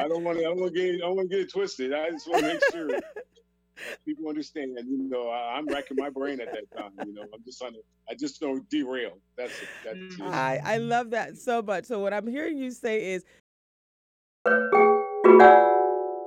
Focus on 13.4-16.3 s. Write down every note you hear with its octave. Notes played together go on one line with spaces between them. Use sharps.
B4 C#5
G#4 G5
F4 F#4 G#4 B4 B5
C#5 D5 F#5 G#5 E6